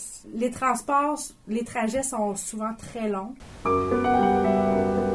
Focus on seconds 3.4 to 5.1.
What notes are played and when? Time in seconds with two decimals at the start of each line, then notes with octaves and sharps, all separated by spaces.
3.65 F#2 D6
3.91 B3
4.04 F#5
4.14 G5
4.18 G3 F#5
4.44 G3 E5
4.71 F#2
4.97 B3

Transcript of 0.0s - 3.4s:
les transports, les trajets sont souvent très longs.